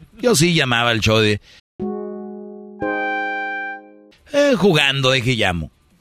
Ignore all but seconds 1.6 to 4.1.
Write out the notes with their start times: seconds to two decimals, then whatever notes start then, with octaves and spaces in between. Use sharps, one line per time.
1.80 G#3 F#4
2.82 D#4 G#4 C5 G5